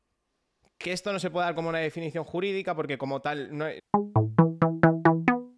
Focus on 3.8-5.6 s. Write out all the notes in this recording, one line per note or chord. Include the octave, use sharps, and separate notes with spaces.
G#3
A2
E3
E3
E3
E3
B3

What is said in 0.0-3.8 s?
que esto no se puede dar como una definición jurídica, porque como tal no hay,